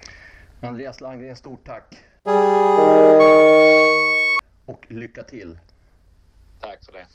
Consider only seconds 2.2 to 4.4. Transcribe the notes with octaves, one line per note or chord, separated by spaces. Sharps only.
G3 G#4
D#3
C#6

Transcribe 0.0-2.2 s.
Andreas Landgren, stort tack